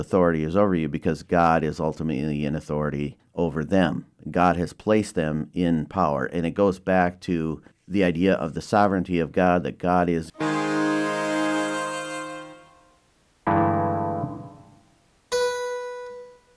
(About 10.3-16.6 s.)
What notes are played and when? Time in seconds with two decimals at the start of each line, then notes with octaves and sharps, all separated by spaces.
10.40 D#3 G#3 D#4 F4 C5
13.47 G2 D3 E3 G#3 A3 E4
15.32 B4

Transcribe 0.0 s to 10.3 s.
authorities over you because God is ultimately in authority over them. God has placed them in power. And it goes back to the idea of the sovereignty of God, that God is